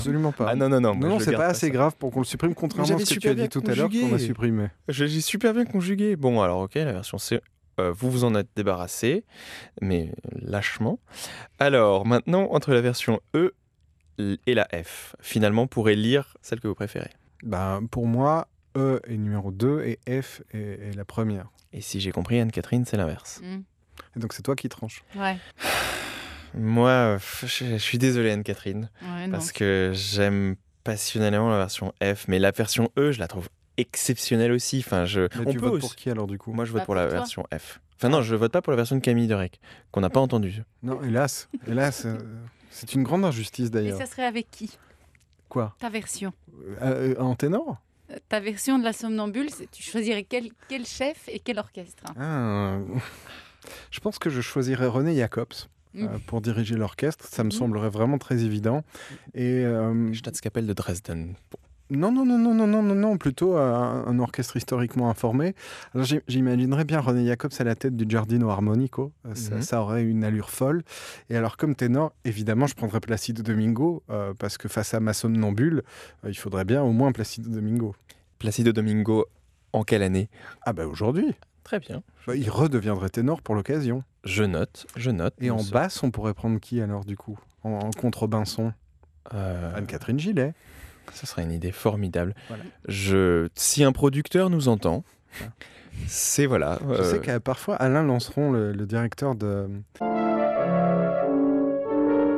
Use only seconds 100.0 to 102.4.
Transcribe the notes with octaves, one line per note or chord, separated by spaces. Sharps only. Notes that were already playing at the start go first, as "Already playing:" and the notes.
Already playing: D3 F3 A3 E4 F5
E5
D5
C#2 C#3 F3 C#5
D3 G3 C#4
A2 G3 D4 A4
A#4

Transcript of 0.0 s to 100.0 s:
absolument pas. Ah non, non, non. Non, c'est pas assez ça. grave pour qu'on le supprime, contrairement à ce que tu as dit tout à l'heure qu'on a supprimé. J'ai super bien conjugué. Bon, alors ok, la version C, euh, vous vous en êtes débarrassé, mais lâchement. Alors maintenant, entre la version E et la F, finalement, pourrez lire celle que vous préférez. Bah, pour moi, E est numéro 2 et F est, est la première. Et si j'ai compris, Anne-Catherine, c'est l'inverse. Mm. Et donc c'est toi qui tranches. Ouais, Moi, je, je suis désolé, Anne-Catherine, ouais, parce que j'aime passionnellement la version F, mais la version E, je la trouve exceptionnelle aussi. Enfin, je, Mais on tu peut votes aussi- pour qui alors du coup? Moi, je vote Bah, pour la toi. version F. Enfin, non, je vote pas pour la version de Camille Derek, qu'on n'a pas entendue. Non, hélas, hélas, euh, c'est une grande injustice Et d'ailleurs. ça serait avec qui? Quoi? Ta version Euh, euh, En ténor? Ta version de la somnambule, tu choisirais quel, quel chef et quel orchestre hein Ah, Je pense que je choisirais René Jacobs. Euh, pour diriger l'orchestre, ça me Mhm. semblerait vraiment très évident. Et euh, Staatskapelle de Dresden. Non, non, non, non, non, non, non, non, plutôt euh, un, un orchestre historiquement informé. Alors j'imaginerais bien René Jacobs à la tête du Giardino Armonico. Euh, ça, Mhm. ça aurait une allure folle. Et alors comme ténor, évidemment, je prendrais Placido Domingo euh, parce que face à ma somnambule, euh, il faudrait bien au moins Placido Domingo. Placido Domingo, en quelle année? Ah bah aujourd'hui, Très bien. Bah, il redeviendrait ténor pour l'occasion. Je note, je note. Et en basse, on pourrait prendre qui alors du coup? En, en contrebaisson Euh, Anne-Catherine Gillet. Ce serait une idée formidable. Voilà. Je, si un producteur nous entend, c'est voilà. Je euh, sais que parfois Alain Lanceron, le, le directeur, de,